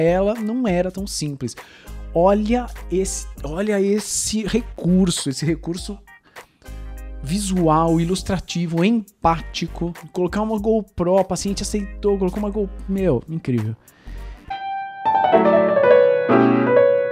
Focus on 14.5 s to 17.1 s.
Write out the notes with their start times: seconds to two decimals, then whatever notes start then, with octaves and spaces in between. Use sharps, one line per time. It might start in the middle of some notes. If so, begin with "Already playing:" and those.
Already playing: G5
15.06 A5
15.15 G5
15.24 F#5
15.32 F#3 A3 E4 E5
15.45 D5
15.53 E5
15.56 D5
15.69 D5
15.76 C#5
15.83 B4
15.91 C#5
16.29 B2 A3 C#4 E4 G4
16.67 B4
16.76 C#5